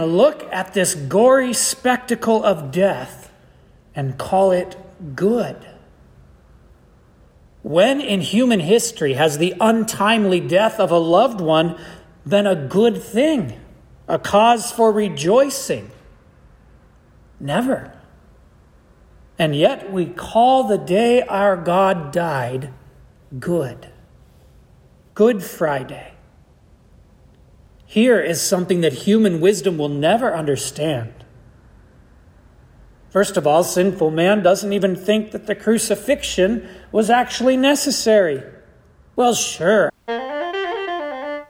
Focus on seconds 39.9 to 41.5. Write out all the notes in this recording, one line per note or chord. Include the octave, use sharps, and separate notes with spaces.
A#3
C4
D4
F4
G4
F4
A#4
G4
F4
D4
C4
D4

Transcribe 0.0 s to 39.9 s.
look at this gory spectacle of death and call it good. When in human history has the untimely death of a loved one been a good thing, a cause for rejoicing? Never. And yet we call the day our God died good. Good Friday. Here is something that human wisdom will never understand. First of all, sinful man doesn't even think that the crucifixion was actually necessary. Well, sure,